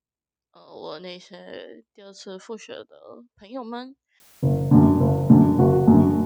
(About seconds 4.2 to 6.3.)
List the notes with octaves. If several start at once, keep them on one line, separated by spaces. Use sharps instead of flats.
F#1
F#2 D3
F#1
F#2 D3
F#1 F#4
F#2 D3